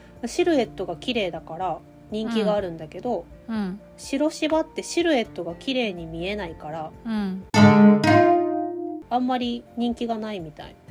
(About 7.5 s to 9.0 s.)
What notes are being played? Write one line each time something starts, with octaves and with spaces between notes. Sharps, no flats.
D3 G#3 A4
D#4 F4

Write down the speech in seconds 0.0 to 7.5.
シルエットが綺麗だから人気があるんだけど、うん。白柴ってシルエットが綺麗に見えないからうん。